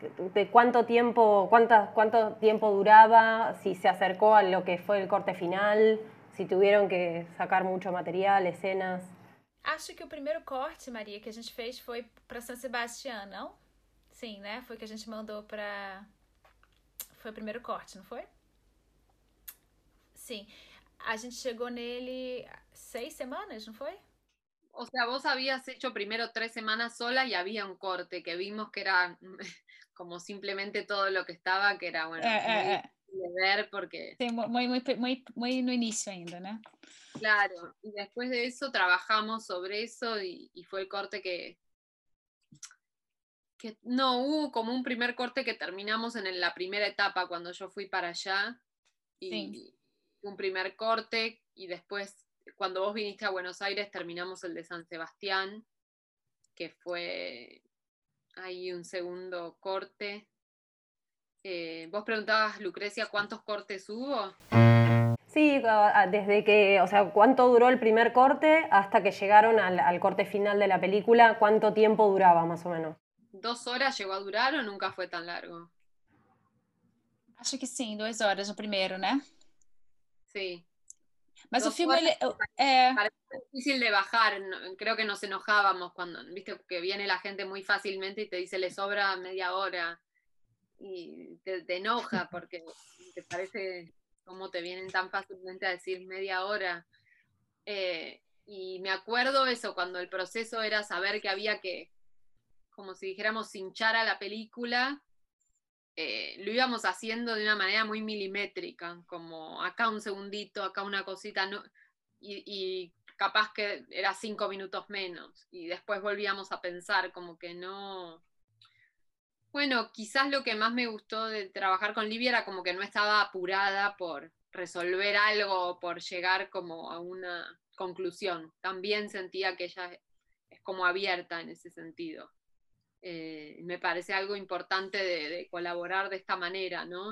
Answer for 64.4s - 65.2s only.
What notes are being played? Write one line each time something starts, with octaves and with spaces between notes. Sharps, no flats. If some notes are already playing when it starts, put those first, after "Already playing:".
A#2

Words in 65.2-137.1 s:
Sí, desde que, o sea, ¿cuánto duró el primer corte hasta que llegaron al, al corte final de la película? ¿Cuánto tiempo duraba más o menos? ¿Dos horas llegó a durar o nunca fue tan largo? Acho que sim, duas horas no primeiro, né? Sí. O horas é, Parece difícil de bajar, creo que nos enojábamos cuando, viste, que viene la gente muy fácilmente y te dice le sobra media hora y te, te enoja porque te parece cómo te vienen tan fácilmente a decir media hora. Eh, y me acuerdo eso, cuando el proceso era saber que había que, como si dijéramos, hinchar a la película, eh, lo íbamos haciendo de una manera muy milimétrica, como acá un segundito, acá una cosita, y, capaz que era cinco minutos menos, y después volvíamos a pensar como que no... Bueno, quizás lo que más me gustó de trabajar con Livia era como que no estaba apurada por resolver algo por llegar como a una conclusión. También sentía que ella es como abierta en ese sentido. Eh, me parece algo importante de, colaborar de esta manera, ¿no?